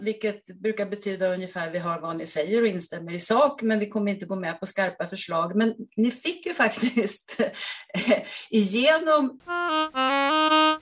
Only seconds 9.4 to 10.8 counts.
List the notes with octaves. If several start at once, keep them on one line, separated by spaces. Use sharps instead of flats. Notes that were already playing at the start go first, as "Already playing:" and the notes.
F4
D#4
C4
C#4
D#4
D#4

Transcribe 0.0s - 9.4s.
vilket brukar betyda ungefär vi hör vad ni säger och instämmer i sak, men vi kommer inte gå med på skarpa förslag. Men ni fick ju faktiskt eh, igenom